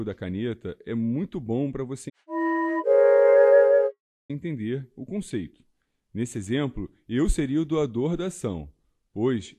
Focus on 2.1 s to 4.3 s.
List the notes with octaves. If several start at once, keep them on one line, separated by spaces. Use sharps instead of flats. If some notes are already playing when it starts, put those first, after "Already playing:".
E4 D#5 B5
G#4 A#4 C5 C#5